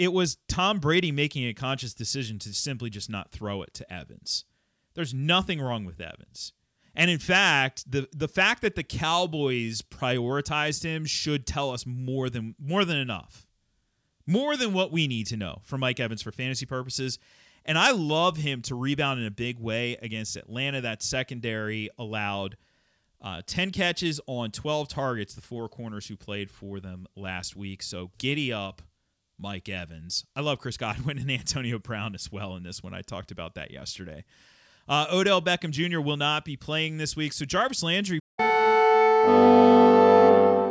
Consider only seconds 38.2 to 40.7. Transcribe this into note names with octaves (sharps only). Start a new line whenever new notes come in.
A3 A4 F#5
G2 B3
C4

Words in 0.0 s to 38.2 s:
it was Tom Brady making a conscious decision to simply just not throw it to Evans. There's nothing wrong with Evans. And in fact, the the fact that the Cowboys prioritized him should tell us more than more than enough more than what we need to know for Mike Evans for fantasy purposes. And I love him to rebound in a big way against Atlanta. That secondary allowed uh, 10 catches on 12 targets, the four corners who played for them last week. So giddy up, Mike Evans. I love Chris Godwin and Antonio Brown as well in this one. I talked about that yesterday. Uh, Odell Beckham Jr. will not be playing this week. So Jarvis Landry